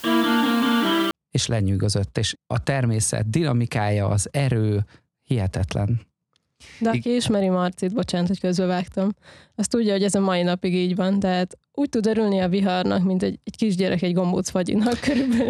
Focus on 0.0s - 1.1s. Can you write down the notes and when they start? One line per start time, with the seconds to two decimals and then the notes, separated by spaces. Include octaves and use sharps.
0.04 A#3 E4
0.24 A#3 D4
0.43 A#3 C4
0.62 A#3 D4
0.83 G3 E4